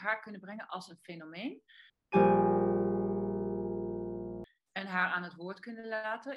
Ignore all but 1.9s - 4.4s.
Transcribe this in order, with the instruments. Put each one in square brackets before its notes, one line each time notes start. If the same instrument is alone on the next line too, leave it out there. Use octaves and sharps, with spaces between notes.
[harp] A#1 G3 G4 G#5 D#7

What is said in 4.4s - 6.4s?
En haar aan het woord kunnen laten.